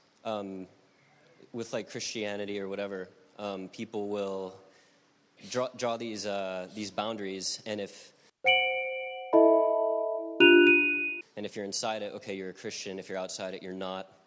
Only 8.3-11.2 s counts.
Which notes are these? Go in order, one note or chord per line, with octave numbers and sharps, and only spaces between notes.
C5 F#5 C#7 D7 F#7
E4 A4 D#5 E5 A5 B5
D4 F4 G4 F#6 D#7 F7
D#7